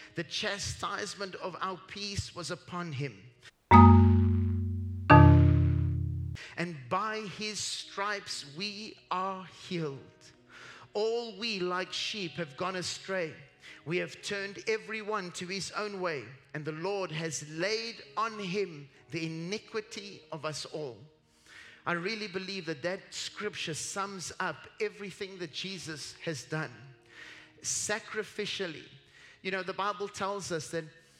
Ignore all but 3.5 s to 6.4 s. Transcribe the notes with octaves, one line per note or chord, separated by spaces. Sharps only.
F#2 G#3 A#3 D#6
F2 B2 D#3 D4